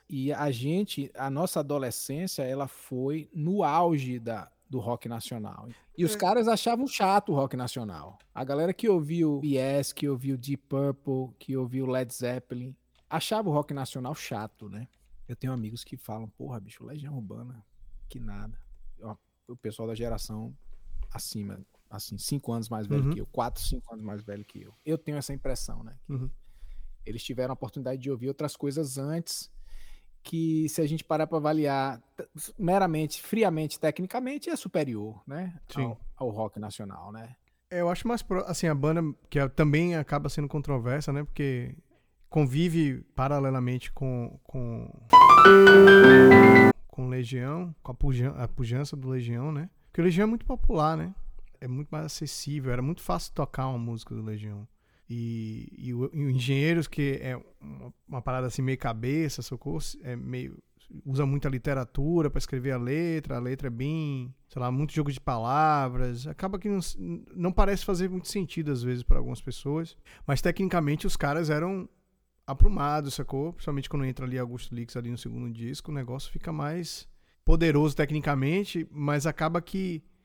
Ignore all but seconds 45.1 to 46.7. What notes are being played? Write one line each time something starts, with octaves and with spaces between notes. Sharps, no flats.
B5
C6
D6
E6
G3 F#6
F#6
G3
G6
C3 G6
A6
A2 B6
C7
B6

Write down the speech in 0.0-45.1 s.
E a gente, a nossa adolescência, ela foi no auge da, do rock nacional. E os é. caras achavam chato o rock nacional. A galera que ouviu Yes, que ouviu Deep Purple, que ouviu Led Zeppelin, achava o rock nacional chato, né? Eu tenho amigos que falam, porra, bicho, Legião Urbana, que nada. o pessoal da geração acima, assim, cinco anos mais velho uhum. que eu, quatro, cinco anos mais velho que eu. Eu tenho essa impressão, né? Uhum. Eles tiveram a oportunidade de ouvir outras coisas antes que, se a gente parar para avaliar meramente, friamente, tecnicamente, é superior, né? Ao, ao, rock nacional, né? Eu acho mais, pro, assim, a banda que é, também acaba sendo controversa, né? Porque convive paralelamente com, com